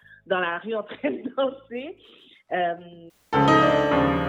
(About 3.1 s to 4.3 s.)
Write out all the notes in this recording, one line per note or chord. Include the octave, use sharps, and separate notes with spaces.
C#2 C#3 F3 A4
D#4
D4
D#2 C#3 F3